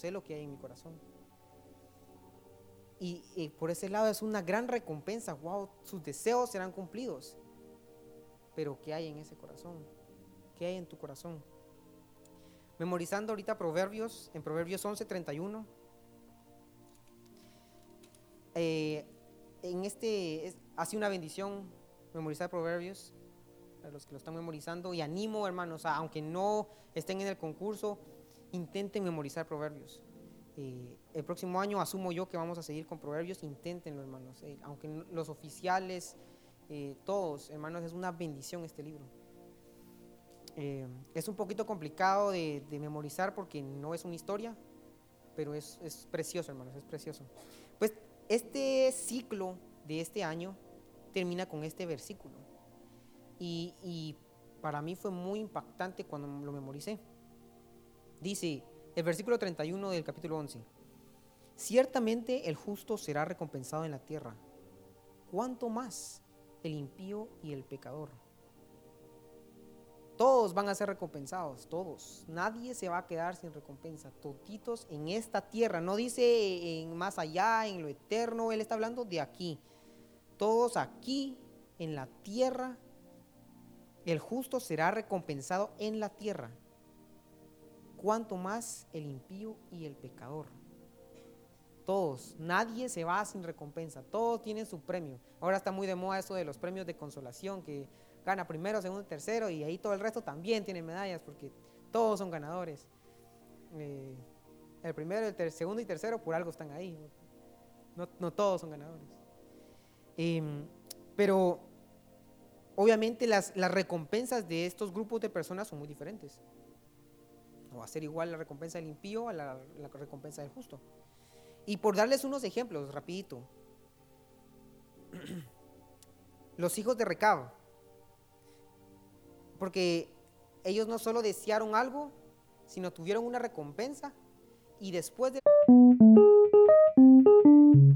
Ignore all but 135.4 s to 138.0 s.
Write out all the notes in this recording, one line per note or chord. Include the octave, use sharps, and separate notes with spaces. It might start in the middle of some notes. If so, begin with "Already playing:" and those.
D5
B3
A3
G#4
G#4
D#5
C4
G#4
D4
C#3